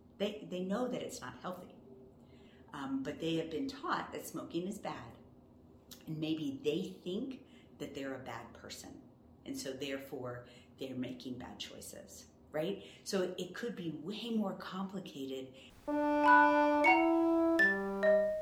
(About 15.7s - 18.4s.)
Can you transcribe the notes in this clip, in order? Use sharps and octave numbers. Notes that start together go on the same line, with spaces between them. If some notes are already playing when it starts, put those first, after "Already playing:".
D4
A5 B5 F#6
E4 F#5 A#5 C#7
G3 A6
D#5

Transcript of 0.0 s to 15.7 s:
They, they know that it's not healthy. Um, but they have been taught that smoking is bad. And maybe they think that they're a bad person. And so, therefore, they're making bad choices, right? So it could be way more complicated